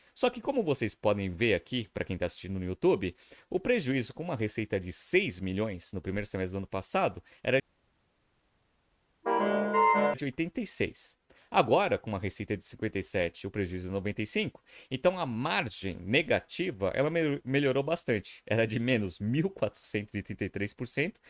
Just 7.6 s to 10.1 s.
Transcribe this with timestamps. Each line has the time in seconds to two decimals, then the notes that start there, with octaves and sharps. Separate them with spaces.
9.25 G3 A#3 E4 G4
9.38 D2 G#3
9.73 A4 A#5 C6
9.94 B2 D3 G#3